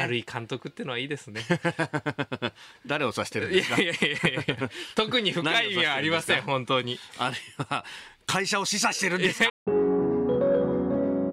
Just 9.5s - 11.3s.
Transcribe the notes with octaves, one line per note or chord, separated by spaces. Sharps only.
F#2 E3 C#4 F#4 G#4
E2 C#3 E3 B3
C#2 C#3 F#3 B4
C#5
B4
E2 C#3 F#3
G#2 F#3 C#4 E4 C#5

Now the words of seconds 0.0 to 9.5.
明るい監督ってのはいいですね。誰を指してるんですか？いやいやいやいや特に深い意味はありません、本当に。あれは、会社を示唆してるんですか？